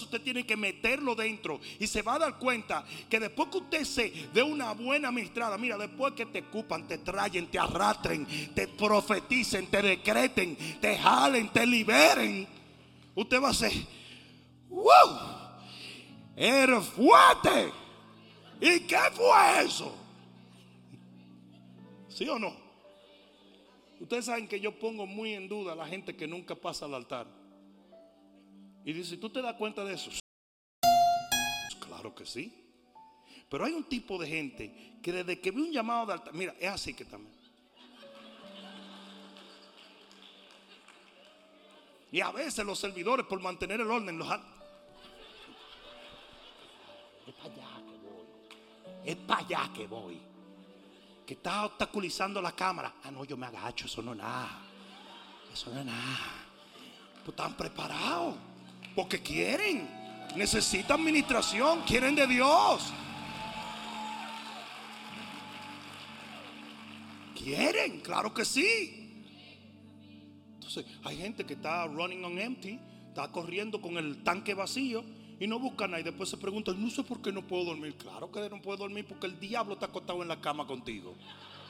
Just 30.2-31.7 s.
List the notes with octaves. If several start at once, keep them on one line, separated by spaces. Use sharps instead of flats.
F5
G#5